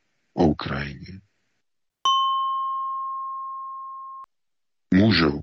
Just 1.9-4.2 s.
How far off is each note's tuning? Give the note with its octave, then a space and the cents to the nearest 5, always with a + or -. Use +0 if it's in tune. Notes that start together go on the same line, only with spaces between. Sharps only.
C6 +40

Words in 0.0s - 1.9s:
o Ukrajině.